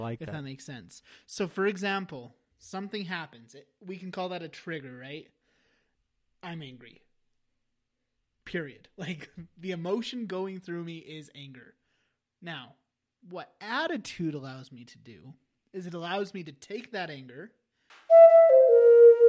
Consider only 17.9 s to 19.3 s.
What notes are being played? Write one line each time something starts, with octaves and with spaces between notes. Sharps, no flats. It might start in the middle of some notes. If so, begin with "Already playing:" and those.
E5
E5
C5
A#4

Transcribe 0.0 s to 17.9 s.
like if that. that makes sense. So, for example, something happens. It, we can call that a trigger, right? I'm angry. Period. Like the emotion going through me is anger. Now, what attitude allows me to do is it allows me to take that anger,